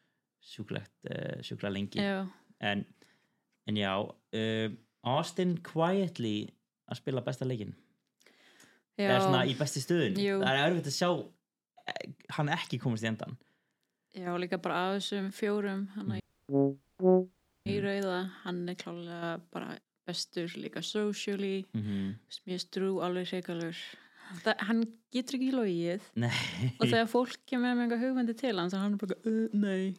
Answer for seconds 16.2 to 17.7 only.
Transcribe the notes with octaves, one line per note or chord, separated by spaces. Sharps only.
C#3
F#3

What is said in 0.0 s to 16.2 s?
sjúklegt uh, sjúklega lengi Já, en, en já uh, Austin quietly að spila besta leikin já. eða svona í besti stöðun Jú. það er erfitt að sjá eh, hann ekki komast í endan Já, líka bara af þessum fjórum hann Mhm.